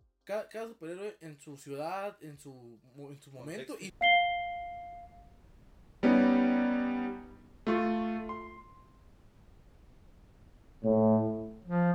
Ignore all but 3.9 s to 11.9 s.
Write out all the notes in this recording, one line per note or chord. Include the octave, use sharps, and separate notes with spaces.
F5 C7 G7
G3 B3 C#4 D#4
A3 F4 C#6
C6
A2
F3